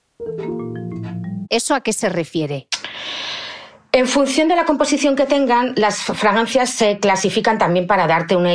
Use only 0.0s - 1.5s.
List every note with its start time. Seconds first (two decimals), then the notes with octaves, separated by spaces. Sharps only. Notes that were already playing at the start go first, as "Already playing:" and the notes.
0.20 A#4
0.26 E3 A4
0.38 G4
0.43 A#3 F4
0.59 A#2
0.76 F3
0.91 A2 E4
1.08 F3
1.24 G3